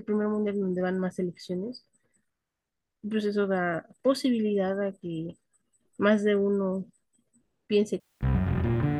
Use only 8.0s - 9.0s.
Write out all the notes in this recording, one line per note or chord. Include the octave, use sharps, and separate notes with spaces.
C2
F#2
E1
A#2
D3